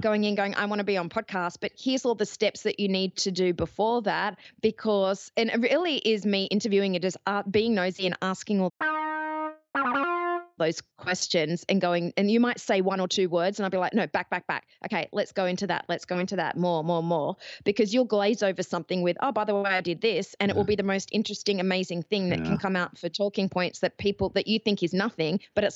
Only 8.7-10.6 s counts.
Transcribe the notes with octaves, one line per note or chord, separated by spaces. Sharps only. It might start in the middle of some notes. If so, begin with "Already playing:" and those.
D#4
C#4
B3
C#4
F4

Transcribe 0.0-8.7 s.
going in, going, I want to be on podcast, but here's all the steps that you need to do before that. Because, and it really is me interviewing it as uh, being nosy and asking all